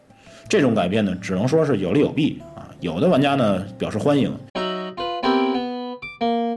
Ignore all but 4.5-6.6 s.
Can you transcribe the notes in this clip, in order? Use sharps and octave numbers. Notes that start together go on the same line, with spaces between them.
F#3 D#4 F#4 E5 A#5
F4 B4
B3 C4 E4 G4 A#4
B3
D6
A#3